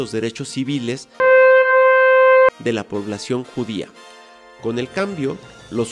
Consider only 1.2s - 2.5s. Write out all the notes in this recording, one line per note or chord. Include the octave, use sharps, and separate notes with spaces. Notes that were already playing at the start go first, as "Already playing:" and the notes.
Already playing: C5
C5